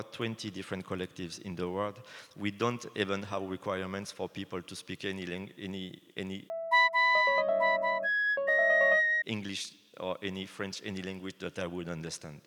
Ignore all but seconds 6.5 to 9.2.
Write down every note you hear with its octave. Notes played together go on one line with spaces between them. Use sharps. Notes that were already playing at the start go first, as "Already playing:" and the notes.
Already playing: E5
B5
B5
D#5
C#5
D#5
E5
B5
B5
G#6
C#5
D#5 A#6
E5
D#5
C#5
D#5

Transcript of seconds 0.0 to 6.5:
20 different collectives in the world. We don't even have requirements for people to speak any, any, any